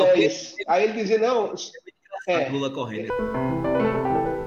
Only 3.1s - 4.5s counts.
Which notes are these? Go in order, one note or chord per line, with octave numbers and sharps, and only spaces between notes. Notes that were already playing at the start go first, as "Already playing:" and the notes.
Already playing: B4
A3
C3
E3
C3 D5
A3 B4
A4
C3 A4
G4
E3
A4
B4